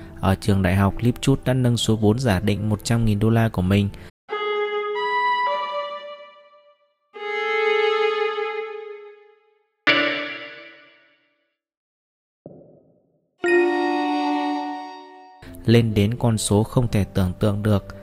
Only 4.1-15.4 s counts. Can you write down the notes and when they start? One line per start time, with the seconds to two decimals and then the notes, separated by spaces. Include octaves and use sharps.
4.29 G#4
4.95 B5
5.49 D5
7.18 G#4 A4
9.87 D4 E4 A#4 C#5 D5
13.44 D4 F4 F#4 A#5 A#6 D#7